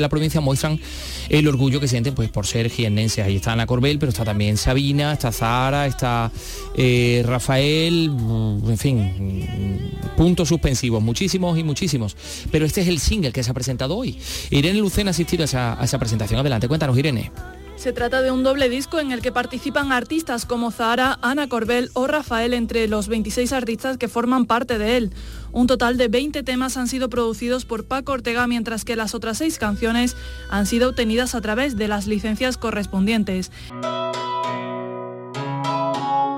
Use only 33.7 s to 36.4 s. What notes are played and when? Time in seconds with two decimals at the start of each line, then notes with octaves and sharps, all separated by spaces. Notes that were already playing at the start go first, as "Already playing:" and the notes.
Already playing: B2 F#3
33.83 B4 E5
34.13 B4 E5
34.43 B2 F#3
35.34 C#3 E3
35.64 B4 E5
35.94 C#4 F#4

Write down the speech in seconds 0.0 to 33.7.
la provincia muestran el orgullo que sienten pues por ser jiennenses. Ahí está Ana Corbel, pero está también Sabina, está Zahara, está eh, Rafael, mm, en fin, mm, puntos suspensivos, muchísimos y muchísimos. Pero este es el single que se ha presentado hoy. Irene Lucena asistido esa, a esa presentación. Adelante, cuéntanos, Irene. Se trata de un doble disco en el que participan artistas como Zahara, Ana Corbel o Rafael entre los 26 artistas que forman parte de él. Un total de 20 temas han sido producidos por Paco Ortega, mientras que las otras seis canciones han sido obtenidas a través de las licencias correspondientes.